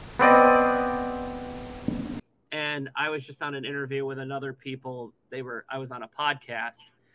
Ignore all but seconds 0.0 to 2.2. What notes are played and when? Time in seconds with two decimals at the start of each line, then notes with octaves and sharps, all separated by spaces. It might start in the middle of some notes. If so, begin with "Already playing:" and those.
0.19 B3 C4 D5 D#5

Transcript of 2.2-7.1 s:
And I was just on an interview with another people. They were I was on a podcast,